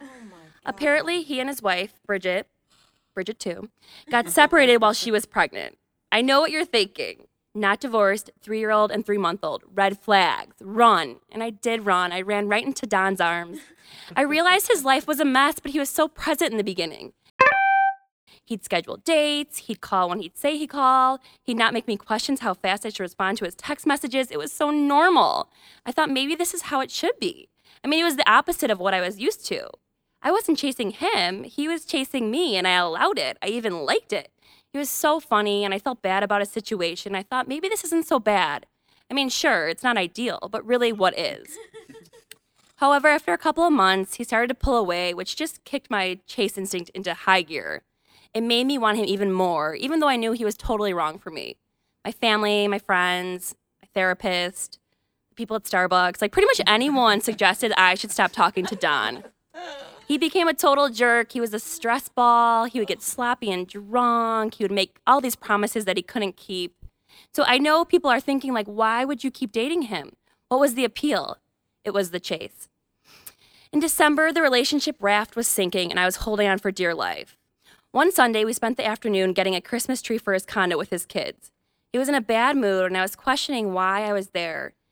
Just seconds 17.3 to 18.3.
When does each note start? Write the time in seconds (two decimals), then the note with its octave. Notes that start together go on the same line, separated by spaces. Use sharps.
17.41 C5
17.46 D5
17.52 G5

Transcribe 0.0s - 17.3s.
Oh Apparently, he and his wife, Bridget, Bridget too, got separated while she was pregnant. I know what you're thinking. Not divorced, three year old and three month old. Red flags. Run. And I did run. I ran right into Don's arms. I realized his life was a mess, but he was so present in the beginning.